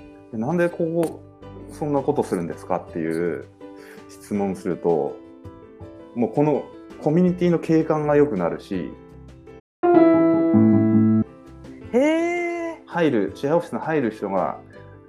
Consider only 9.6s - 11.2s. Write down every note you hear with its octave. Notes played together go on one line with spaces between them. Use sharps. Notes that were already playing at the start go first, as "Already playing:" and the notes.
F4
E3 E4
E3
E3
A2
A2
A2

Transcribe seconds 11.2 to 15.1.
へえ。入るシェアオフィスに入る人が